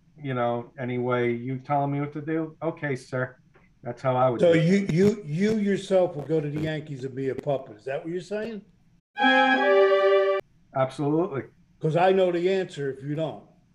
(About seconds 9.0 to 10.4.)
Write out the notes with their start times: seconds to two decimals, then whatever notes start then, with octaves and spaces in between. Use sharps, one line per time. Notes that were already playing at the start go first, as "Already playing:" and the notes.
9.19 C4 G5 G#5
9.58 G4 D5